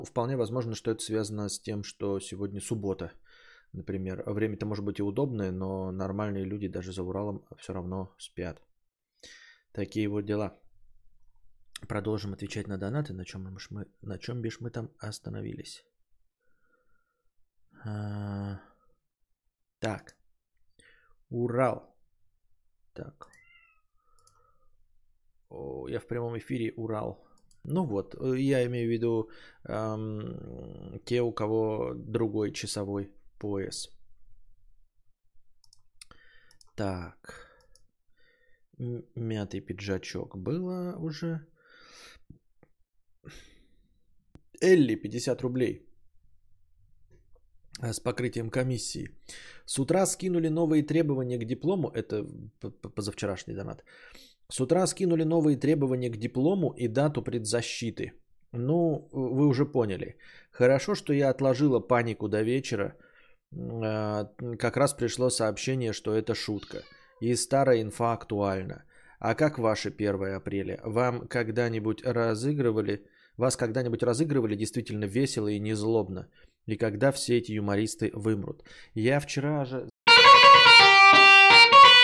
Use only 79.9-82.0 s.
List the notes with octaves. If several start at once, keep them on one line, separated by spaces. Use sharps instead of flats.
A#4
B4
C#5
B4
C#5
B4
A#4
G4
G4
A#4
C#5
B4